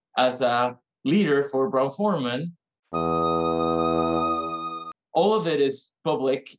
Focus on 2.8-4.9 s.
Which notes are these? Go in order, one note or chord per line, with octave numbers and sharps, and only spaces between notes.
E2 D#6